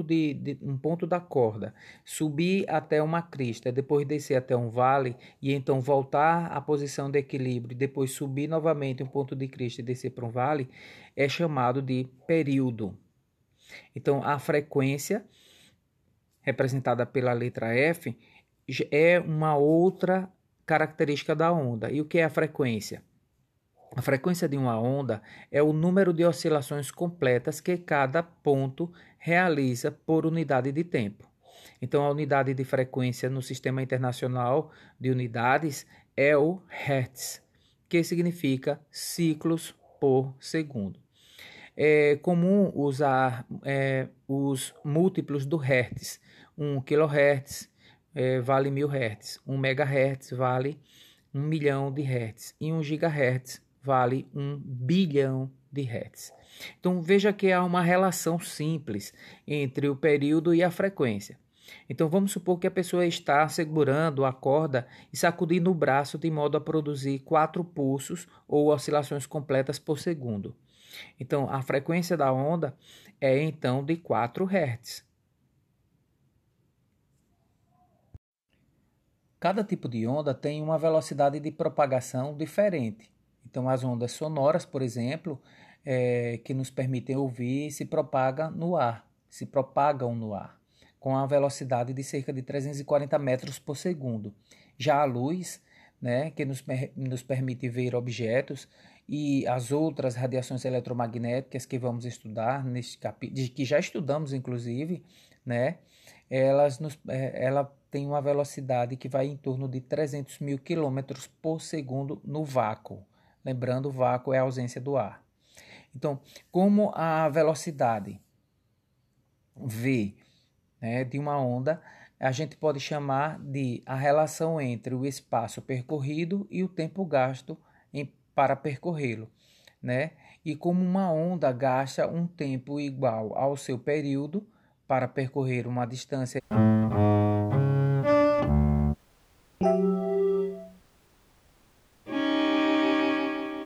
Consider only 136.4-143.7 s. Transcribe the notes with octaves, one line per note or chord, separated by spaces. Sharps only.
A2
G#2
C#3
D4
D2
F#3 G4 E5
C#4 D#4 G4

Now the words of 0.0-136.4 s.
de, de, um ponto da corda, subir até uma crista, depois descer até um vale e então voltar à posição de equilíbrio, depois subir novamente um ponto de crista e descer para um vale, é chamado de período. Então, a frequência, representada pela letra F, é uma outra característica da onda. E o que é a frequência? A frequência de uma onda é o número de oscilações completas que cada ponto realiza por unidade de tempo. Então, a unidade de frequência no Sistema Internacional de Unidades é o Hertz, que significa ciclos por segundo. É comum usar é, os múltiplos do Hertz. 1 kHz é, vale 1000 Hz, 1 MHz vale 1 milhão de Hertz e 1 GHz vale um bilhão de hertz. Então veja que há uma relação simples entre o período e a frequência. Então vamos supor que a pessoa está segurando a corda e sacudindo o braço de modo a produzir quatro pulsos ou oscilações completas por segundo. Então a frequência da onda é então de 4 Hz. Cada tipo de onda tem uma velocidade de propagação diferente. Então, as ondas sonoras, por exemplo, é, que nos permitem ouvir, se propagam no ar, se propagam no ar, com a velocidade de cerca de 340 metros por segundo. Já a luz, né, que nos, nos permite ver objetos, e as outras radiações eletromagnéticas que vamos estudar neste capítulo, que já estudamos inclusive, né, elas nos, é, ela tem uma velocidade que vai em torno de 300 mil quilômetros por segundo no vácuo. Lembrando, o vácuo é a ausência do ar. Então, como a velocidade v né, de uma onda, a gente pode chamar de a relação entre o espaço percorrido e o tempo gasto em, para percorrê-lo. Né? E como uma onda gasta um tempo igual ao seu período para percorrer uma distância